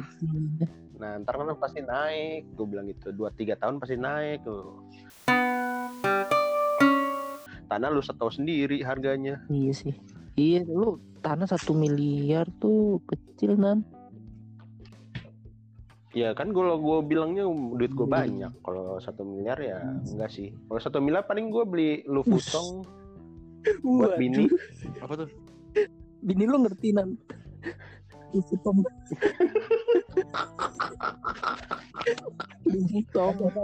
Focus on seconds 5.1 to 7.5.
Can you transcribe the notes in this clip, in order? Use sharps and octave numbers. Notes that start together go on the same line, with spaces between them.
B3
G3
D5
C#4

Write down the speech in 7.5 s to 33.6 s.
Tanah lu setau sendiri harganya. Iya sih. Iya lu tanah satu miliar tuh kecil nan. Ya kan kalau gue bilangnya duit gue Hmm. banyak. Kalau satu miliar ya enggak sih. Kalau satu miliar paling gue beli lu futong buat bini. Apa tuh? Bini lu ngerti nan itu tom tom